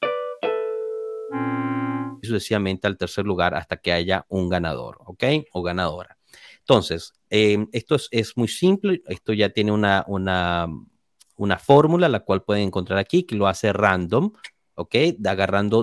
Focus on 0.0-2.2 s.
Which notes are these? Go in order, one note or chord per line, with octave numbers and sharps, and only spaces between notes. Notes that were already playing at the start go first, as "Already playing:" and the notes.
B4 D5
A4 B4 E5
A#2 C4 C#4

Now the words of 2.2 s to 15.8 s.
sucesivamente al tercer lugar hasta que haya un ganador, ¿ok? O ganadora. Entonces, em, esto es, muy simple, esto ya tiene una, una, una fórmula, la cual pueden encontrar aquí, que lo hace random, ¿ok? agarrando